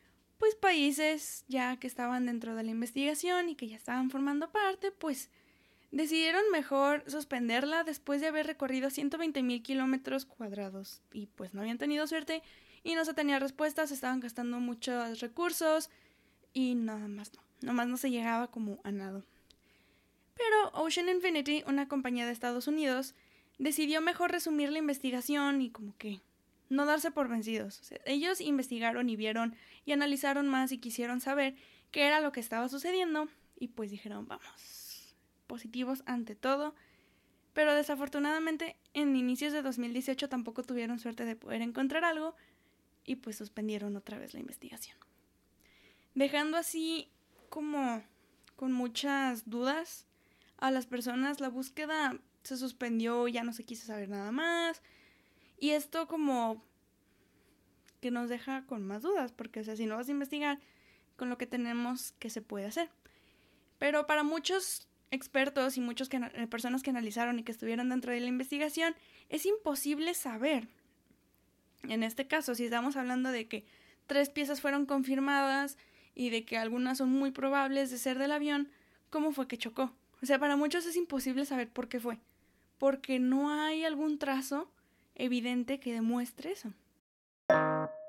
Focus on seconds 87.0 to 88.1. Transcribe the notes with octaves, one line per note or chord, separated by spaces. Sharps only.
D#3 C4 D#5